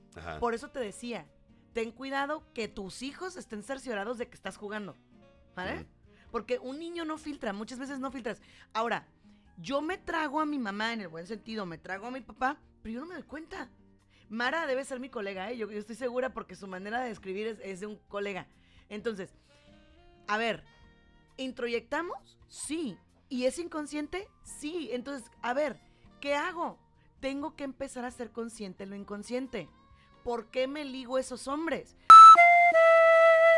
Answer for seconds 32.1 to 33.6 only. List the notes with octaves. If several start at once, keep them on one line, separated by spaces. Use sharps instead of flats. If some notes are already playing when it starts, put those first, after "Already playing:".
Already playing: E6
F5
E5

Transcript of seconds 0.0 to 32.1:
Ajá. Por eso te decía, ten cuidado que tus hijos estén cerciorados de que estás jugando. ¿Vale? Porque un niño no filtra, muchas veces no filtras. Ahora, yo me trago a mi mamá en el buen sentido, me trago a mi papá, pero yo no me doy cuenta. Mara debe ser mi colega, ¿eh? yo, yo estoy segura porque su manera de escribir es, es de un colega. Entonces, a ver, ¿introyectamos? Sí. ¿Y es inconsciente? Sí. Entonces, a ver, ¿qué hago? Tengo que empezar a ser consciente lo inconsciente. ¿Por qué me ligo a esos hombres?